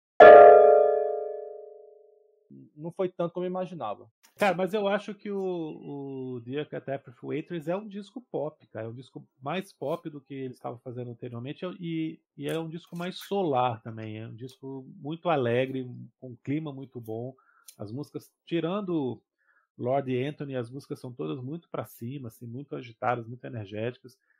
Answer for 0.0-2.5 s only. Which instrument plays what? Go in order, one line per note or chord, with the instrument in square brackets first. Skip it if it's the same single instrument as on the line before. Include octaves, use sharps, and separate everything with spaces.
[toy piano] G#4 A4 B4 D5 D#5 F5